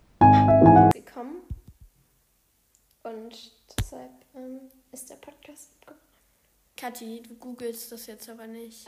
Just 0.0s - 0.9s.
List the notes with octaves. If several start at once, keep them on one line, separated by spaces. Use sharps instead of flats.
G#1 G#5
E5
G#2 E3 G#5
F#5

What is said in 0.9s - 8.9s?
gekommen. Und deshalb ähm, ist der Podcast abgebrochen. Kathi, du googelst das jetzt aber nicht.